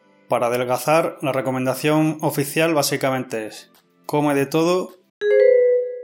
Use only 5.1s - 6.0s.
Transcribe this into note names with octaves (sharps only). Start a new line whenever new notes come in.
G#4
C5
B4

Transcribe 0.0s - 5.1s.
Para adelgazar, la recomendación oficial básicamente es come de todo,